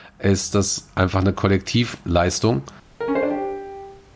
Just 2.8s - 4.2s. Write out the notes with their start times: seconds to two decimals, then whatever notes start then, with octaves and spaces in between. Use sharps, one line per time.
3.00 A#4
3.08 C#4
3.15 C5
3.23 D4
3.30 G4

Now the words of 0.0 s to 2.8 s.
ist das einfach eine Kollektivleistung.